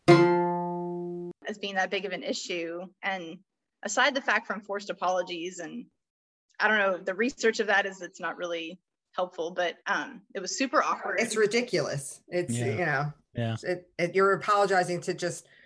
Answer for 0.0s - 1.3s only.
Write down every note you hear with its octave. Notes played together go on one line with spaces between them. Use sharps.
F3 C6